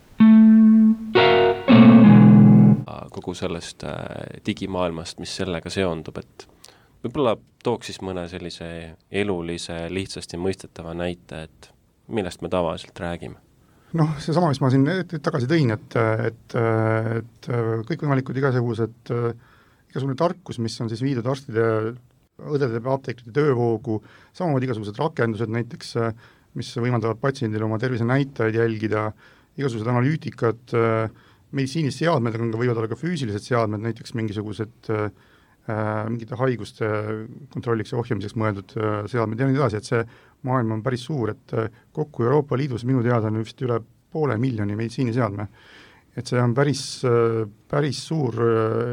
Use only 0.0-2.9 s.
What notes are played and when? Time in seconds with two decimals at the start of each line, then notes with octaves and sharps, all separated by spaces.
0.20 A3
1.15 F#4 G4 A#4 C5 E5 F5
1.68 B2 A3 A#3 C4 C#5
2.04 B2 D3 E3 G#3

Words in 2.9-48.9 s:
kogu sellest äh, digimaailmast, mis sellega seondub, et võib-olla tooks siis mõne sellise elulise, lihtsasti mõistetava näite, et millest me tavaliselt räägime noh, seesama, mis ma siin tagasi tõin, et, et, et kõikvõimalikud igasugused, igasugune tarkus, mis on siis viidud arstide, õdede, apteekrite töövoogu, samamoodi igasugused rakendused näiteks, mis võimaldavad patsiendil oma tervisenäitajaid jälgida, igasugused analüütikad, meditsiiniseadmed, aga võivad olla ka füüsilised seadmed, näiteks mingisugused äh, mingite haiguste kontrolliks ja ohjamiseks mõeldud äh, seadmed ja nii edasi, et see maailm on päris suur, et äh, kokku Euroopa Liidus minu teada on vist üle poole miljoni meditsiiniseadme. Et see on päris, äh, päris suur